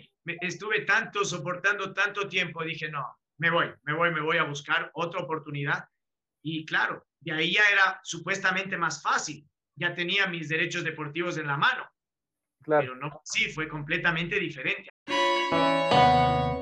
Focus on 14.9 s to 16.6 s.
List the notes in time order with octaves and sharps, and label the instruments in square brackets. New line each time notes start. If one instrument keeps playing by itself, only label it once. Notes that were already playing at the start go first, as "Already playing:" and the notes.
[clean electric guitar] D4 F4 [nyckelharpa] C#5 B5
[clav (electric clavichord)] E3 [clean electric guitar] C#4 D5 [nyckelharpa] C#5
[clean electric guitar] D#2 C3 F#5 [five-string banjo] B3